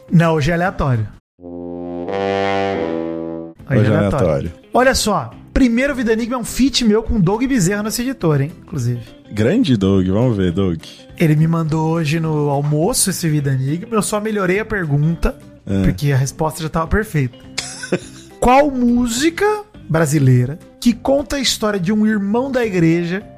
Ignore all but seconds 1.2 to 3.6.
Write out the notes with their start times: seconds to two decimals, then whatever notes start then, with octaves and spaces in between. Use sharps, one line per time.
1.41 F2
2.08 G2
2.75 E2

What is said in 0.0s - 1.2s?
Não, hoje é aleatório.